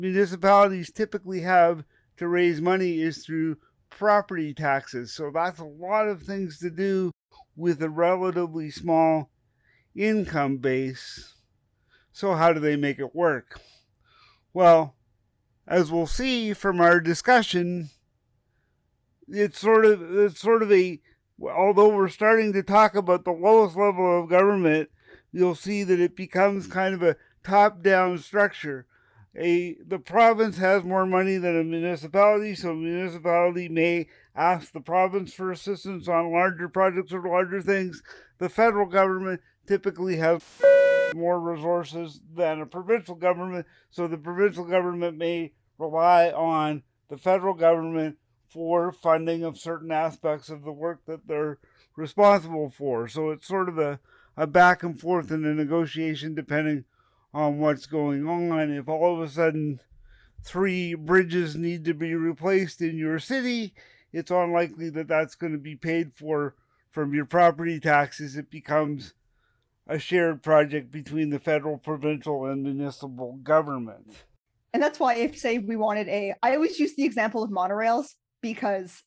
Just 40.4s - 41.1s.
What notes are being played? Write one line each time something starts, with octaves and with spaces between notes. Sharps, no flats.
B4 C#5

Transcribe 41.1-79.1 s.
more resources than a provincial government, so the provincial government may rely on the federal government for funding of certain aspects of the work that they're responsible for. So it's sort of a, a back and forth in the negotiation depending on what's going on. If all of a sudden three bridges need to be replaced in your city, it's unlikely that that's going to be paid for from your property taxes. It becomes a shared project between the federal, provincial, and municipal government. and that's why if say we wanted a, I always use the example of monorails because